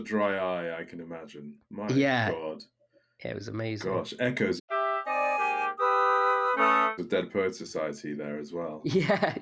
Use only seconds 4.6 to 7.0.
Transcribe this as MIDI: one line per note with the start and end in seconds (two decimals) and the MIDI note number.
4.70 4.98 67
4.70 4.98 76
5.06 5.37 60
5.06 5.37 63
5.06 5.37 74
5.06 5.63 80
5.38 5.69 44
5.38 5.69 58
5.38 5.69 67
5.79 6.47 67
5.79 6.57 71
5.79 6.57 87
5.79 6.57 88
6.57 6.89 57
6.57 6.84 61
6.57 6.84 71
6.57 6.84 87